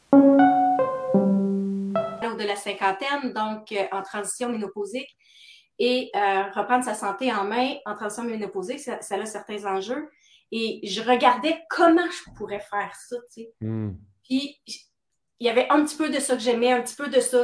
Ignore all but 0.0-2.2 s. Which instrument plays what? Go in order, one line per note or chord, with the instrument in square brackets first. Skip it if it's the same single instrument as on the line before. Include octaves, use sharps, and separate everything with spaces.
[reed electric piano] C#4
F#5
C5
G3
E5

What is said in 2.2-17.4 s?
l'âge de la cinquantaine, donc euh, en transition ménopausique. Et euh, reprendre sa santé en main en transition ménopausique, ça, ça, a certains enjeux. Et je regardais comment je pourrais faire ça, tu sais. Hmm. Puis, il y avait un petit peu de ça que j'aimais, un petit peu de ça,